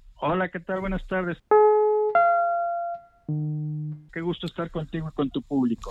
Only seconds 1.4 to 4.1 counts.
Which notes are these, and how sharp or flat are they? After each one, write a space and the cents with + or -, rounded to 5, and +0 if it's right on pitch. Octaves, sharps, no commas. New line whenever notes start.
G#4 +40
F5 -25
D#3 -45